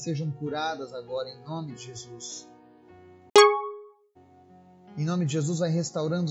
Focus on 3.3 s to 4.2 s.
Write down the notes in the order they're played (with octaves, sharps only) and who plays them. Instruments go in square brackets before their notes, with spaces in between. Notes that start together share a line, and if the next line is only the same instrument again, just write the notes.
[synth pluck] G#4 C#6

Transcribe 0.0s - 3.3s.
sejam curadas agora, em nome de Jesus.